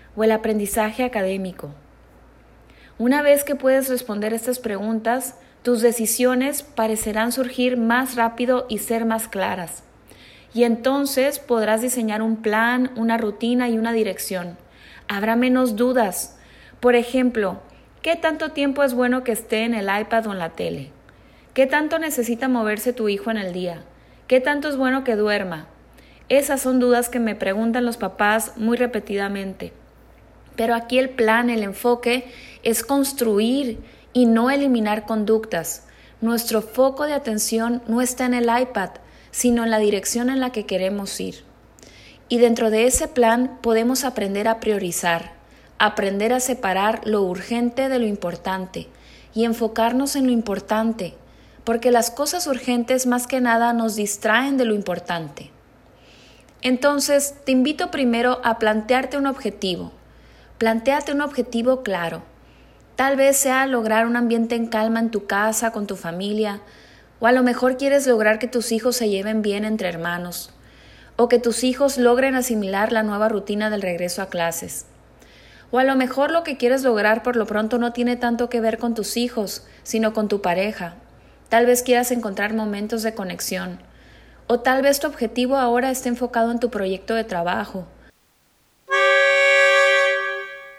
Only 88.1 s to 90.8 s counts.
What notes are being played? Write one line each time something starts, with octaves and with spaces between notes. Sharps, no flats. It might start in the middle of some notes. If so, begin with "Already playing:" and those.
G4 C#5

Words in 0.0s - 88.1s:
o el aprendizaje académico? Una vez que puedes responder estas preguntas, tus decisiones parecerán surgir más rápido y ser más claras. Y entonces podrás diseñar un plan, una rutina y una dirección. Habrá menos dudas. Por ejemplo, ¿qué tanto tiempo es bueno que esté en el iPad o en la tele? ¿Qué tanto necesita moverse tu hijo en el día? ¿Qué tanto es bueno que duerma? Esas son dudas que me preguntan los papás muy repetidamente. Pero aquí el plan, el enfoque es construir y no eliminar conductas. Nuestro foco de atención no está en el iPad, sino en la dirección en la que queremos ir. Y dentro de ese plan podemos aprender a priorizar, aprender a separar lo urgente de lo importante y enfocarnos en lo importante, porque las cosas urgentes más que nada nos distraen de lo importante. Entonces, te invito primero a plantearte un objetivo. Planteate un objetivo claro. Tal vez sea lograr un ambiente en calma en tu casa, con tu familia, o a lo mejor quieres lograr que tus hijos se lleven bien entre hermanos, o que tus hijos logren asimilar la nueva rutina del regreso a clases. O a lo mejor lo que quieres lograr por lo pronto no tiene tanto que ver con tus hijos, sino con tu pareja. Tal vez quieras encontrar momentos de conexión o tal vez tu objetivo ahora esté enfocado en tu proyecto de trabajo.